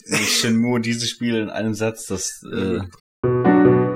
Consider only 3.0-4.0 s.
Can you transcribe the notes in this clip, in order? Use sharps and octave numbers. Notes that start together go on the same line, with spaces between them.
B2
F#3 D4 F#4
B2